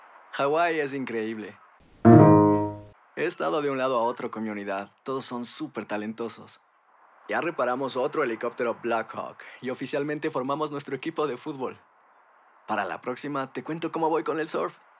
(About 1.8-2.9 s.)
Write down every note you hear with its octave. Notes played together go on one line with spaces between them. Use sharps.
A#2
D#3
G#2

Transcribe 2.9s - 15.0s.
He estado de un lado a otro con mi unidad. Todos son súper talentosos. Ya reparamos otro helicóptero Blackhawk y oficialmente formamos nuestro equipo de fútbol. Para la próxima te cuento cómo voy con el surf